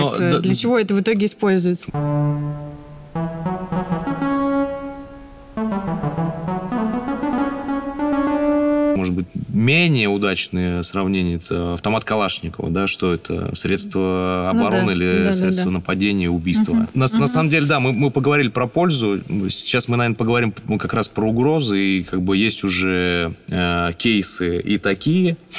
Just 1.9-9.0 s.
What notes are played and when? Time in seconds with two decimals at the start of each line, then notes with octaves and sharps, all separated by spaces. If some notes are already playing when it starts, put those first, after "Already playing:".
1.94 D3
3.15 E3
3.46 F#3
3.72 E3
3.76 F#3
3.92 E3
4.07 C#4
4.22 C#4
5.57 A3
5.72 G3
5.87 E3
6.03 D3
6.18 E3
6.48 F#3
6.72 B3
6.78 A3
6.93 B3
7.08 C#4
7.23 D4
7.33 B3
7.38 C#4
7.68 C#4
7.99 D4
8.12 C#4
8.27 D4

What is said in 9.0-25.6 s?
Может быть, менее удачное сравнение это автомат Калашникова, да, что это средство обороны ну, да. или да, средство да, да. нападения, убийства. Угу. На, угу. на самом деле, да, мы, мы поговорили про пользу. Сейчас мы, наверное, поговорим мы как раз про угрозы, и как бы есть уже э, кейсы и такие.